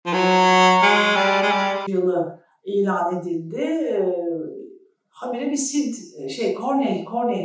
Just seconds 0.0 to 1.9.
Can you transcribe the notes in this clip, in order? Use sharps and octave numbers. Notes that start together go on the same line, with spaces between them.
F3
F#3
G#3
G3
G#3
G3